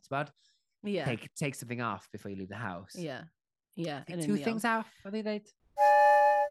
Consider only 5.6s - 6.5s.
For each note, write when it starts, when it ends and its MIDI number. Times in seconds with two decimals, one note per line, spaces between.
5.78 6.43 74
5.78 6.43 80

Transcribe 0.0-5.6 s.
ti'n Bod, yeah. take, take something off before you leave the house. Yeah. Yeah, take two things off, oedd i dweud?